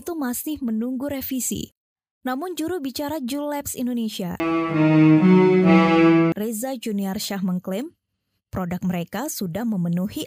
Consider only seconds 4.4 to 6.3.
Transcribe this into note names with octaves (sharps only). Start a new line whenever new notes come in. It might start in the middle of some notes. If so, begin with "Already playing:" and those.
Already playing: E3
D#3
F#3
E3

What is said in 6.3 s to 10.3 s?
Reza Junior Syah mengklaim produk mereka sudah memenuhi